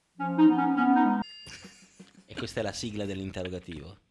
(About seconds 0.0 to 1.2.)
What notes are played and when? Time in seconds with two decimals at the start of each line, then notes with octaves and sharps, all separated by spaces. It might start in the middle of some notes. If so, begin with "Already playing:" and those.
0.18 F3 C#4
0.38 D#4
0.48 B3
0.58 C#4
0.76 B3 C#4
0.96 D#4
1.06 G#3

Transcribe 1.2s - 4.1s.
e questa è la sigla dell'interrogativo.